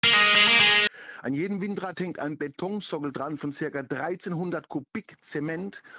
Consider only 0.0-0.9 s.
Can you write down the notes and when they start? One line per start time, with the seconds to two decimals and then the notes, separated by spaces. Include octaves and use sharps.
0.04 A#3
0.13 G#3
0.35 G#3
0.48 A#3
0.60 G#3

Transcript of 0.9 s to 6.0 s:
an jedem Windrad hängt ein Betonsockel dran von ca. 1300 Kubik Zement,